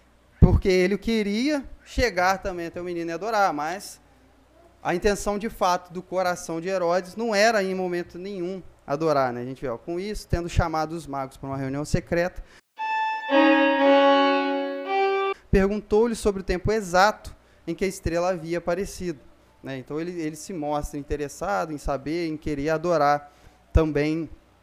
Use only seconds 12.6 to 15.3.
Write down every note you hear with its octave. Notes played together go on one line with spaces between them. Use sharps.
A5
C#4 D#4
C#4 F#4
G4